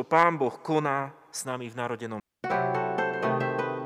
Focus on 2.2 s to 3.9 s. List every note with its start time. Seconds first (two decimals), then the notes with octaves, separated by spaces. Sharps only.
2.44 F#4
2.50 C3 F#3 C4 E4 G4
2.74 F#4 A4
2.98 A4 C5
3.13 C5
3.22 C3 D#3 A3 B4 D#5
3.40 C5 E5
3.58 B4 D#5